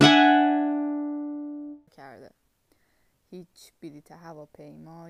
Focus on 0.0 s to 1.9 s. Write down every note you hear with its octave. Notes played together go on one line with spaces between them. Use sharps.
D4 E5 F#5 G#5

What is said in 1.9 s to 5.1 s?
کرده. هیچ بلیت هواپیما